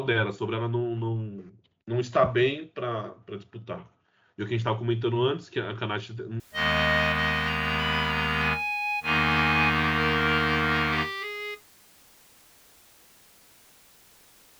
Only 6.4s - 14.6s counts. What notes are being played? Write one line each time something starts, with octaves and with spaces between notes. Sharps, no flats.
D#2 D#3 G#3 B3 D#5
D#5
A#5
B5
A#5
G#5
E2 D#3 A#3 D#4 G#5
A#4
G4
G#4